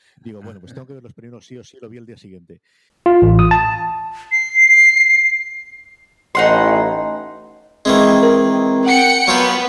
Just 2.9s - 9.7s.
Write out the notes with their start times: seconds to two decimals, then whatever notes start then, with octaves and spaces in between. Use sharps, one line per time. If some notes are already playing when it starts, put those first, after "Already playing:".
3.06 F4
3.22 A1
3.39 D#6
3.51 A5
4.32 C7
6.35 A1 D#4 F#5 C6
7.85 D#3 E3 G#3 C4
8.23 A#4
8.86 F#5 G5 C#7
9.28 F#3 B3 F4 G5